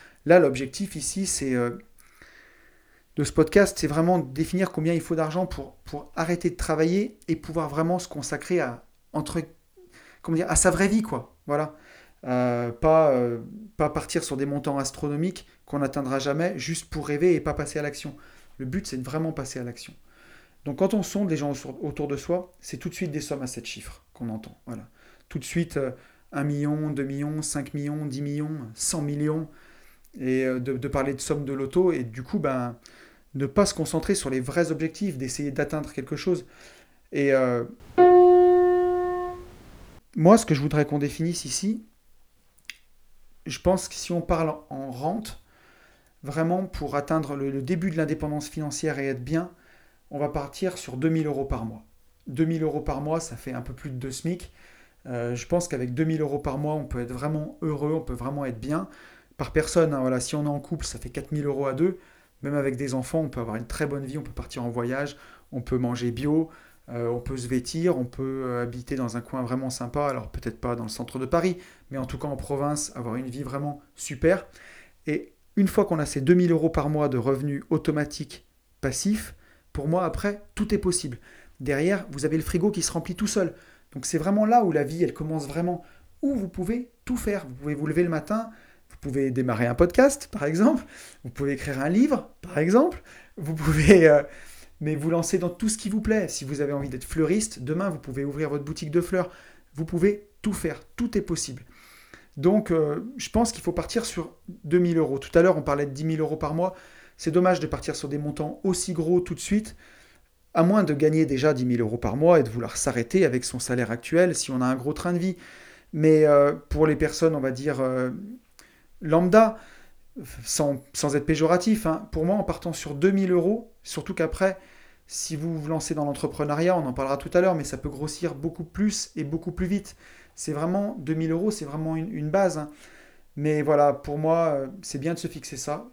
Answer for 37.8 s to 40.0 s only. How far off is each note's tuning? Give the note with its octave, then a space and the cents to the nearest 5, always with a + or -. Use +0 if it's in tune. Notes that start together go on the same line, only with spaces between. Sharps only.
F4 +45